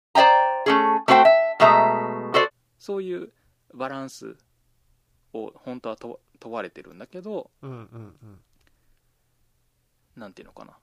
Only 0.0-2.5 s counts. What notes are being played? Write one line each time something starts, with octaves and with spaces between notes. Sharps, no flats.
C5 D5 D#5 G5 A#5
A3 C#4 G#4
A3 C4 F#4 C5 G5
E5
B2 G#3 A3 E5 A#5
F#4 A4 C5 D5